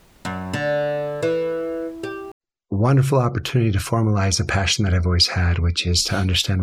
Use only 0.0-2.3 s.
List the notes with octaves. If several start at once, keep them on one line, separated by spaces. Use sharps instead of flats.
F#2
D3
E3
G4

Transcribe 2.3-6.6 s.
a wonderful opportunity to formalize a passion that I've always had, which is to understand